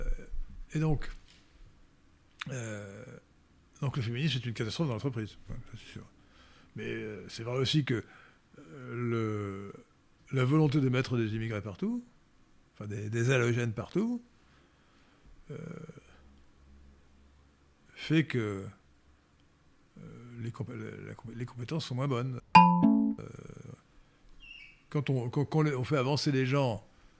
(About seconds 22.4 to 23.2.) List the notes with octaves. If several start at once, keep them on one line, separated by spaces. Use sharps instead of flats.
F3 A5 B5
A3 C#4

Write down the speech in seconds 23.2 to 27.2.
Euh, quand on, fait avancer les gens